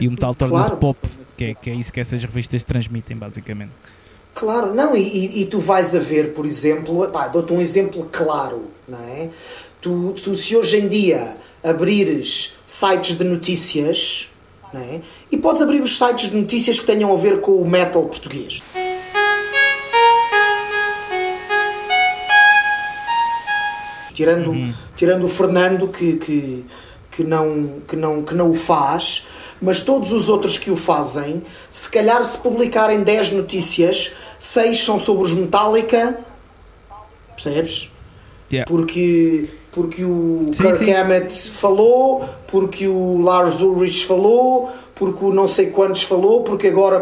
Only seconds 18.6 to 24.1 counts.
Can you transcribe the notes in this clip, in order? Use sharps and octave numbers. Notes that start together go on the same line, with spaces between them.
F#4
G#4
C#5
A#4
G#4
G#4
F#4
G#4
F#5
G#5
A#5
G#5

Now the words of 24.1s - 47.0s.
tirando, tirando o Fernando que, que, que, não, que, não, que não o faz, mas todos os outros que o fazem, se calhar se publicarem 10 notícias, 6 são sobre os Metallica, percebes? Yeah. porque, porque o Sim, Kirk sim. Hammett falou, porque o Lars Ulrich falou, porque o não sei quantos falou, porque agora